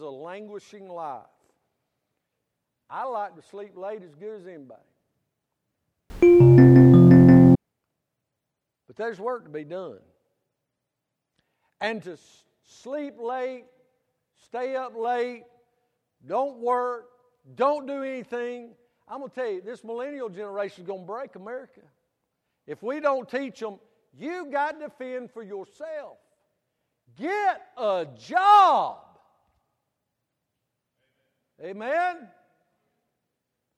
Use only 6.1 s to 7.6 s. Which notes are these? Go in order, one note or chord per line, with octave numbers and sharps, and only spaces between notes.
F4
C3
C4
C4
F3
C4
C4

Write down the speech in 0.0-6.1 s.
a languishing life. I like to sleep late as good as anybody.